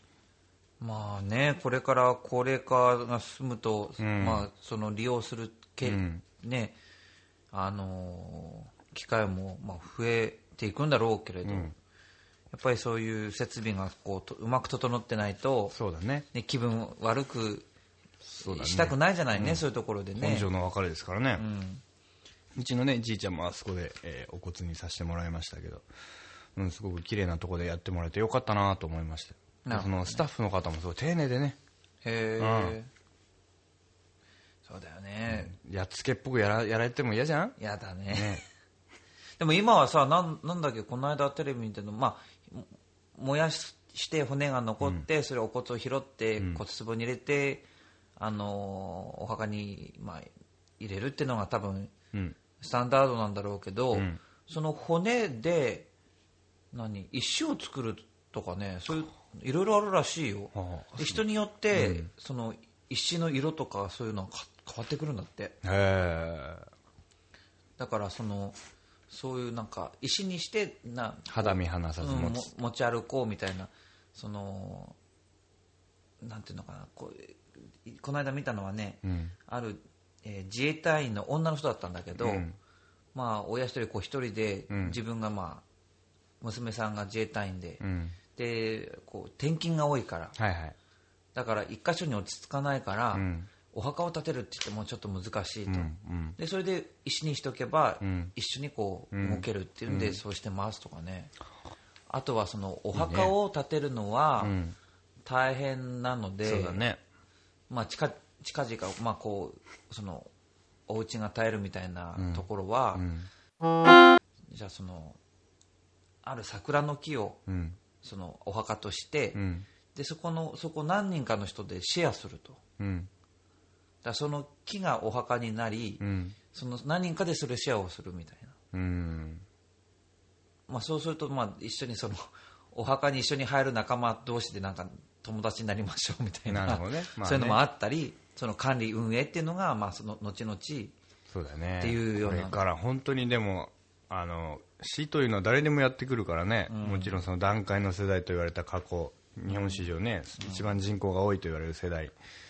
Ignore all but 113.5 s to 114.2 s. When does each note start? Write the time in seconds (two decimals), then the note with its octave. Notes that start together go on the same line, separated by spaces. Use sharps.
113.62 E3
113.85 C4 F4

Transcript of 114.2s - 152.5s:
じゃあそのある桜の木をうん。そのお墓として、うん。でそこのそこ何人かの人でシェアすると。だその木がお墓になり、うん。その何人かでそれシェアをするみたいな。うん。まあ、そうすると、まあ、一緒にその、お墓に一緒に入る仲間同士でなんか友達になりましょうみたいな、ね。まあね。そういうのもあったり、その管理運営っていうのが、まあ、その後々、そうだね。っていうような。これから本当にでもあの死というのは誰でもやってくるからね、もちろんその段階の世代と言われた過去日本史上ね、一番人口が多いと言われる世代